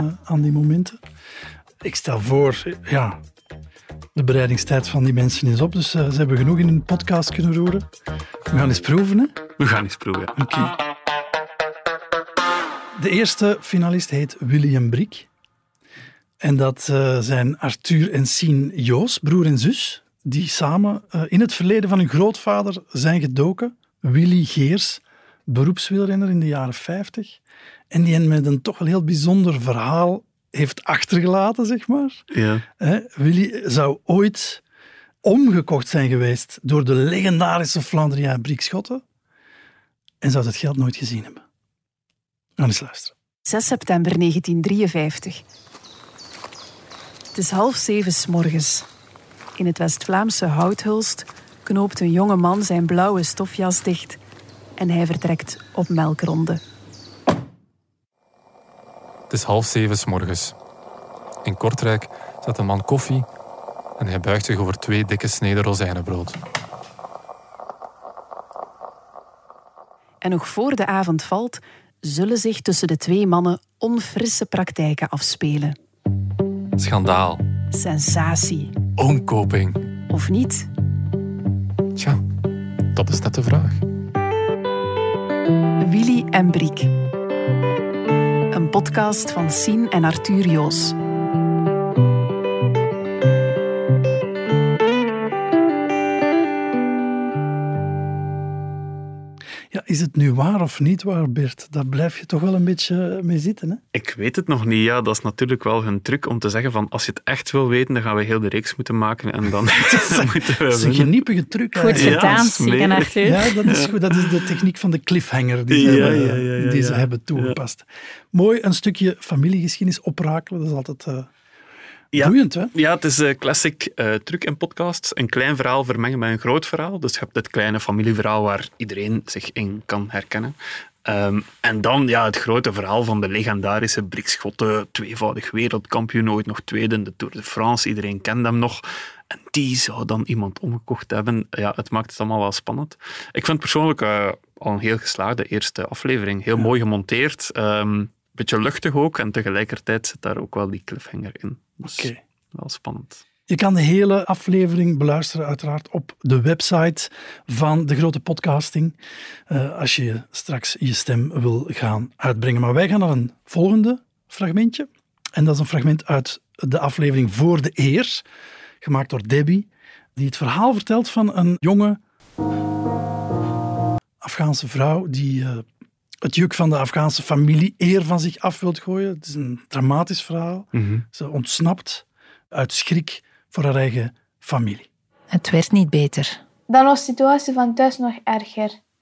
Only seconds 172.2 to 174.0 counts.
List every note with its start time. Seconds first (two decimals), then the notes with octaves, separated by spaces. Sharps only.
172.38 G#2 D#3 A#3
172.84 G#2 D#3 A#3
173.30 A#2 F3 A#3 D#4
173.76 A#2 F3 A#3 D#4